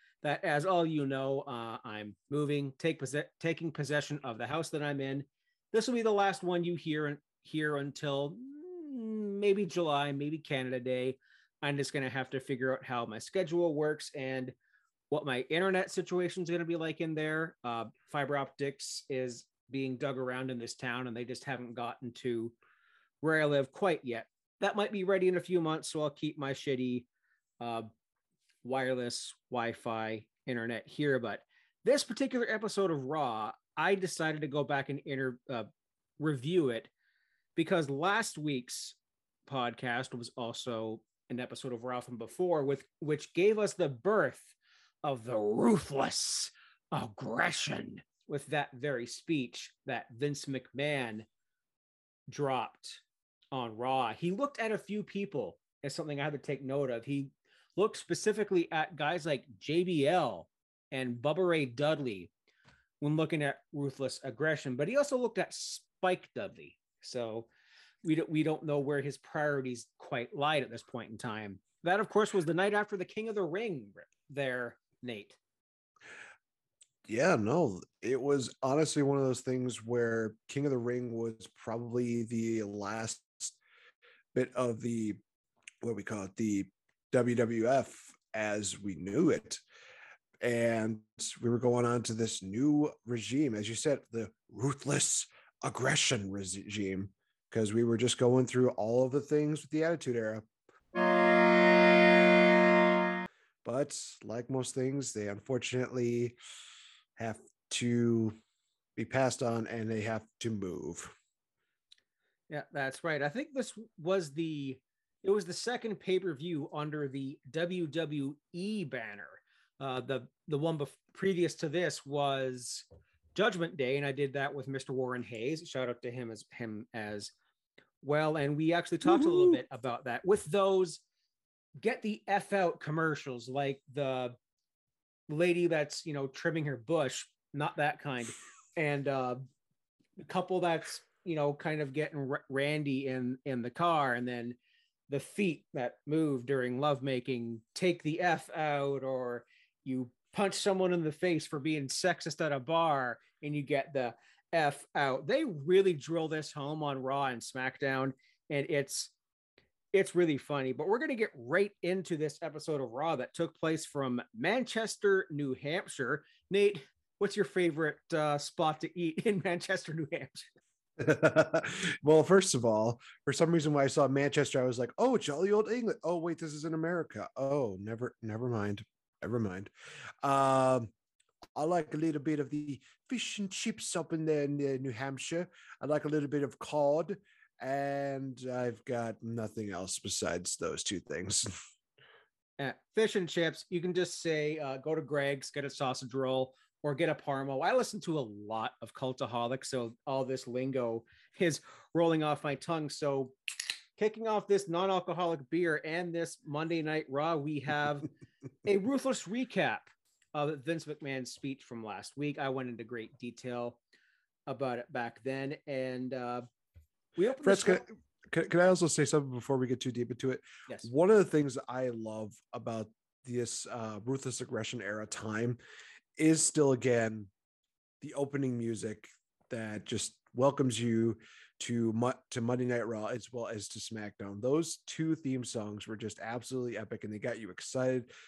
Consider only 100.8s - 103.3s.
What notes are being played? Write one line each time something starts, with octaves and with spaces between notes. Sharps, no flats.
F#3 A#3 F4 C#5 D#5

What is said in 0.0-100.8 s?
that, as all you know, uh, I'm moving, take possess- taking possession of the house that I'm in. This will be the last one you hear here until mm, maybe July, maybe Canada Day. I'm just going to have to figure out how my schedule works and what my internet situation is going to be like in there. Uh, fiber optics is being dug around in this town, and they just haven't gotten to where I live quite yet. That might be ready in a few months, so I'll keep my shitty uh, wireless Wi-Fi internet here. But this particular episode of Raw, I decided to go back and inter- uh, review it because last week's podcast was also an episode of Raw from before, with which gave us the birth of the ruthless aggression with that very speech that Vince McMahon dropped on Raw. He looked at a few people as something I had to take note of. He looked specifically at guys like JBL and Bubba Ray Dudley when looking at ruthless aggression, but he also looked at Spike Dudley. So we don't we don't know where his priorities quite lied at this point in time. That, of course, was the night after the King of the Ring. There, Nate. Yeah, no, it was honestly one of those things where King of the Ring was probably the last bit of the what we call it, the WWF as we knew it. And we were going on to this new regime, as you said, the ruthless aggression regime, because we were just going through all of the things with the Attitude Era.